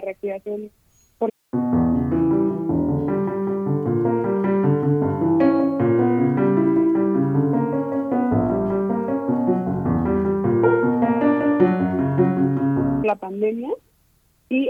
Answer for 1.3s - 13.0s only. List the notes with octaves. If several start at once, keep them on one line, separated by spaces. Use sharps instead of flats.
B2
E2
C#3
E3
G3
E3
E1
D3
G3
G3
G3
D3
A#2
A#3
G3
G3
D3
D3
G2
E3
C#4
C#4
A#2
B3
C#3
G3
E4
E4
G3
C#3
D3
A#3
C#4
C#4
B3
A#1
G3
G3
A#3
C#4
B2
F#3
F#1
E2
G3
G3
A#2
A#4
B2
A#3
D4
D4
F#3
F#2
C#3
F#3
C#3
C#3
B1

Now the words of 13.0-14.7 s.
la pandemia. Y